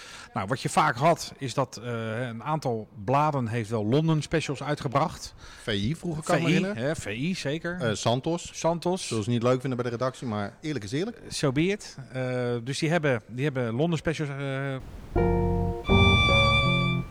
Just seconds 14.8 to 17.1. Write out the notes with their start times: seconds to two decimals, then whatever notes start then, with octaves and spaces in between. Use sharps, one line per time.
15.16 F#1 F3 F4 A#4
15.89 D#1 C2 F#2 A2 A#3 G4 D6
16.29 C#2 A2 C#5
16.63 C3 F3